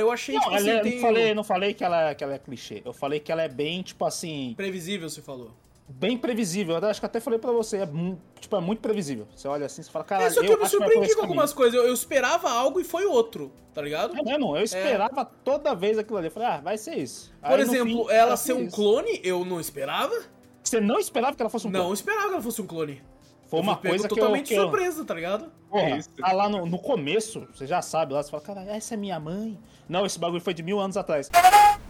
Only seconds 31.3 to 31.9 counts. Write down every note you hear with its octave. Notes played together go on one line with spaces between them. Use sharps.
F5
F#5
G#5